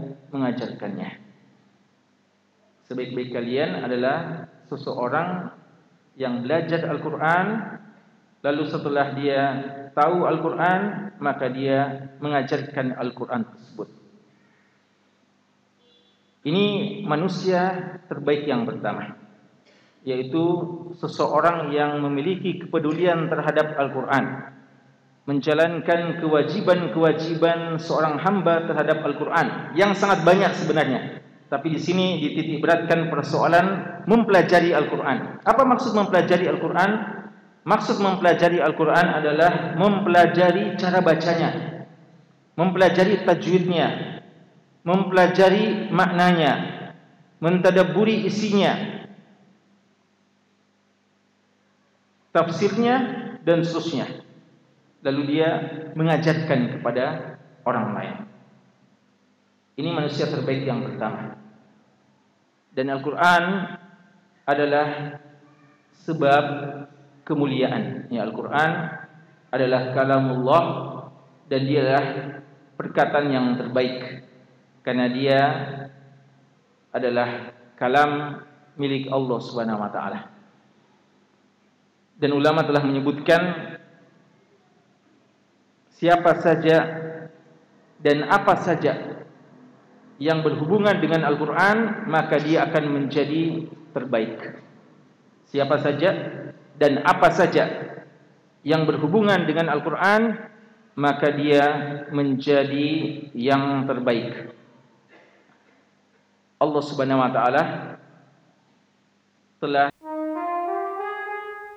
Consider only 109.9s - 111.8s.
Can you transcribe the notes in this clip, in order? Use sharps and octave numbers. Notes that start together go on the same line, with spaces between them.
D#4
F4
G4
G#4
G#4